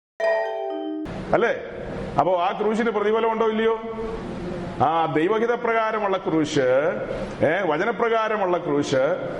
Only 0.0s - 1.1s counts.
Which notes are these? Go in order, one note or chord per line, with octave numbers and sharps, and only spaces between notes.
A4 D5 E5 G5 A5
G4 G5
D#4